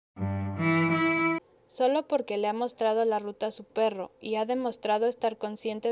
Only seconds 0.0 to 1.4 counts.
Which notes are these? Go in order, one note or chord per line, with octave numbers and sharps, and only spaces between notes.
G2
E3
E4